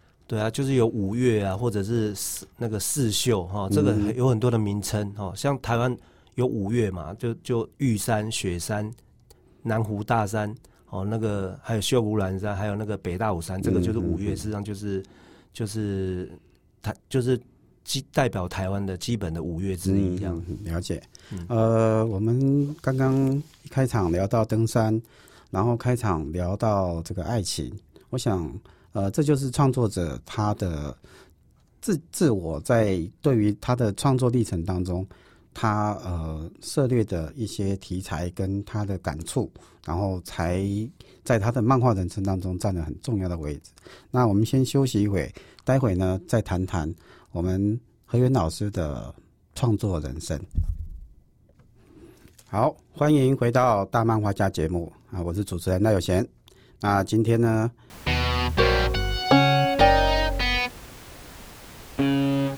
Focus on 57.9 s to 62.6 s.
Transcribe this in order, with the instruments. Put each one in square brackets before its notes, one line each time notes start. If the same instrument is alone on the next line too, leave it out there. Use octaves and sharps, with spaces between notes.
[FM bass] D#2 [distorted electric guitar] B2
[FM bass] A#1 [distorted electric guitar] F#2 G3 [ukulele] F#4 A#4 C5
[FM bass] G1 [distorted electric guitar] F#5
[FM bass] C#3 [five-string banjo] C#4
[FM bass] F#1 [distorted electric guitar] D#4 [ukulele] A#4 D5 G5
[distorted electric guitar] B3
[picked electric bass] C#3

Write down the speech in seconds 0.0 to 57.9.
对啊，就是有五岳啊，或者是四那个四秀哈，这个嗯有很多的名称哦。像台湾有五岳嘛，就就玉山、雪山、南湖大山哦，那个还有秀姑峦山，还有那个北大武山，这个就是五岳，嗯嗯嗯事实上就是就是台就是基代表台湾的基本的五岳之一这样。了解。呃，我们刚刚开场聊到登山，然后开场聊到这个爱情，我想，呃，这就是创作者他的自自我在对于他的创作历程当中，他呃涉猎的一些题材跟他的感触，然后才在他的漫画人生当中占了很重要的位置。那我们先休息一会，待会呢再谈谈我们何源老师的创作人生。好，欢迎回到大漫画家节目啊！我是主持人赖有贤。那今天呢，